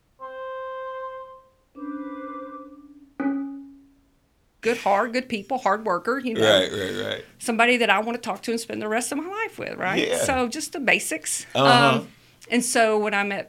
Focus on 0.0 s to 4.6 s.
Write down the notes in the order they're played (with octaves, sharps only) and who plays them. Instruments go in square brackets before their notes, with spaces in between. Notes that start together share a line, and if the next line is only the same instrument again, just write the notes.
[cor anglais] C5
[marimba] C#4 D4 [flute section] B4 C5 D6
[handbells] C#4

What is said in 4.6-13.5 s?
good, hard, good people, hard worker. You know, Right, right, right. somebody that I want to talk to and spend the rest of my life with, right? Yeah. So just the basics. Uh-huh. Um, and so when I met